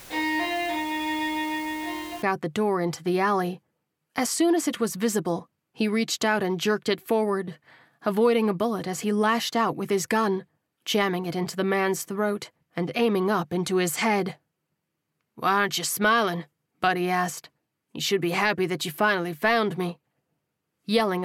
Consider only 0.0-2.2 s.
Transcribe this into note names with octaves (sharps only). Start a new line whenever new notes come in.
D#4
F4
D#4
F4